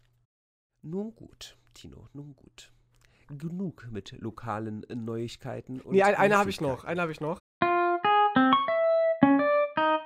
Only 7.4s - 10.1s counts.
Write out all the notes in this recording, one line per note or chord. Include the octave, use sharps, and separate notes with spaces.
F4
G#4
C4
C#6
E5
C#4
D5
D#4